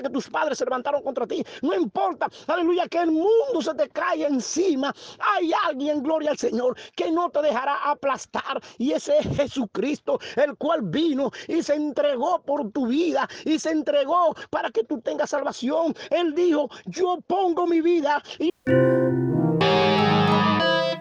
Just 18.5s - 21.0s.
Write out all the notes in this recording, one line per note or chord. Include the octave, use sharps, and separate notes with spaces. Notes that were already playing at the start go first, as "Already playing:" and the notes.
C3 C4 E4 F4 C5
D#3 E3 A#3
G#2 G4 C#5
D#3 F#3 G#4 G5 E6
B5 D#6
E4 C5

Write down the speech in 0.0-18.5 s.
que tus padres se levantaron contra ti, no importa, aleluya, que el mundo se te cae encima, hay alguien, gloria al Señor, que no te dejará aplastar. Y ese es Jesucristo, el cual vino y se entregó por tu vida y se entregó para que tú tengas salvación. Él dijo, yo pongo mi vida y